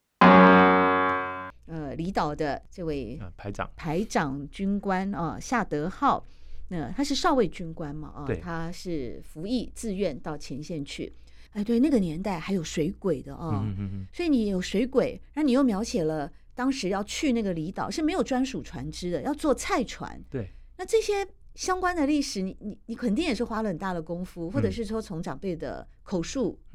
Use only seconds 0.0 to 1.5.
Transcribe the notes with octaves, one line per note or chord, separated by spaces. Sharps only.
F#2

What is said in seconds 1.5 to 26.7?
呃，离岛的这位排长排长军官啊，夏德浩，那他是少尉军官嘛，啊，他是服役自愿到前线去。哎，对，那个年代还有水鬼的啊，嗯嗯嗯，所以你有水鬼，那你又描写了当时要去那个离岛是没有专属船只的，要坐菜船。对，那这些相关的历史，你你你肯定也是花了很大的功夫，或者是说从长辈的口述